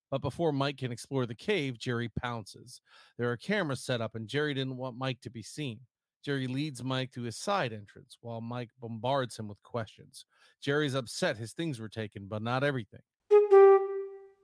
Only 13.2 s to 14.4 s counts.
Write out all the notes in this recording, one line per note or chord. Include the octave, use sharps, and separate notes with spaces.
G#4
G4